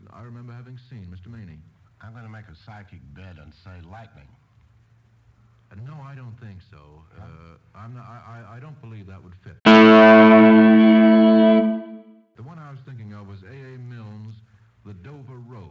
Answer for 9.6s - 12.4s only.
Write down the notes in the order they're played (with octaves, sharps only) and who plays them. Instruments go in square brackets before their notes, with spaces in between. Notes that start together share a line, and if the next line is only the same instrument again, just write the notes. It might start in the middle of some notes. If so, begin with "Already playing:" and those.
[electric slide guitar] A3 E4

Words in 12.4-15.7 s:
The one I was thinking of was A.A. Milne's The Dover Road.